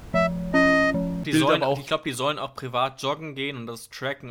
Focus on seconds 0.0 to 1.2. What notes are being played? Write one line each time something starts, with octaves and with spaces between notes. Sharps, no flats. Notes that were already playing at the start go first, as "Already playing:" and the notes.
F3 E5
C#4 D#5
F3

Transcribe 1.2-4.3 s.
die Bilder sollen, auch. Ich glaube, die sollen auch privat joggen gehen und das tracken